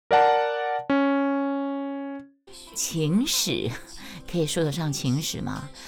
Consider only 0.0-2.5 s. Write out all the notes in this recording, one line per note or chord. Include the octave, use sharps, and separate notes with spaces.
A#4 D5 F#5 A5
C#4